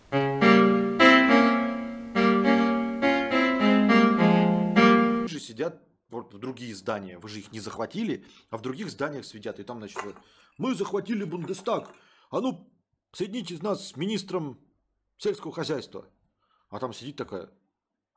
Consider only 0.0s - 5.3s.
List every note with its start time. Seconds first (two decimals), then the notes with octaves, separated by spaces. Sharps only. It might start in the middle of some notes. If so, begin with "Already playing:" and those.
0.13 C#3
0.41 G3 A#3
0.99 C4 E4
1.29 A#3 C#4
2.15 G3 A#3
2.44 A#3 C#4
3.02 C#4 F4
3.31 C4 E4
3.60 G#3 C4
3.89 G3 A#3
4.18 F3 G#3
4.76 G3 A#3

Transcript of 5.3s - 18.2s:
же сидят вот в другие здания. Вы же их не захватили, а в других зданиях сидят. И там, значит, вот, мы захватили Бундестаг. А ну, соедините нас с министром сельского хозяйства. А там сидит такая